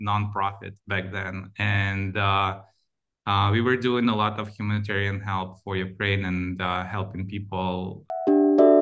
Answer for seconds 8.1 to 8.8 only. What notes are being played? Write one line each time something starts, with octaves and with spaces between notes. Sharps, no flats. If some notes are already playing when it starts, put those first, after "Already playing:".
Already playing: E5 F#5
D4 G4
D4 F#4 A4 D5 E5